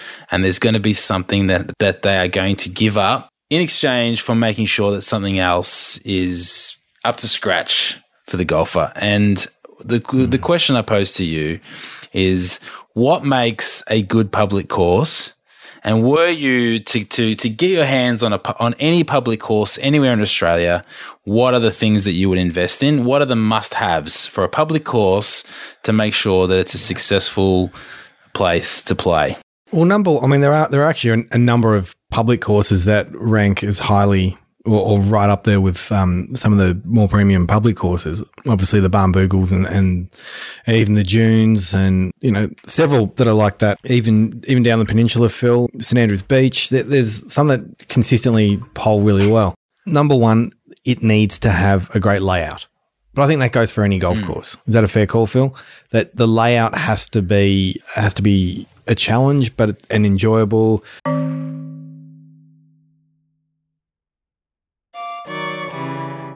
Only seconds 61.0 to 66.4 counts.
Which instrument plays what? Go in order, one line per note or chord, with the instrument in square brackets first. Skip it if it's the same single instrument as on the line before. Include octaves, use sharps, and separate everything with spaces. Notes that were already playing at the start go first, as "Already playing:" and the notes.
[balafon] D#3 C4 D5
[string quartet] F5 D6
D#3 F#3 D5 C#6
C#3 E3 G3